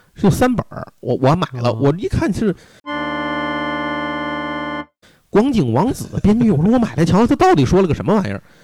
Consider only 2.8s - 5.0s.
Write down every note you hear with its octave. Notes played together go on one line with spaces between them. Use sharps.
D#2 D4 C6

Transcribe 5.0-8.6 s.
广景王子的编剧，我说我买来瞧瞧，他到底说了个什么玩意儿？